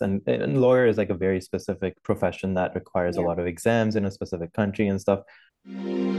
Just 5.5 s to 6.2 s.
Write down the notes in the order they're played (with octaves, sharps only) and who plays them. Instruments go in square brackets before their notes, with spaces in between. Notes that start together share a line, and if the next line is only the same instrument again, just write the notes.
[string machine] G3 C4 F4 A#4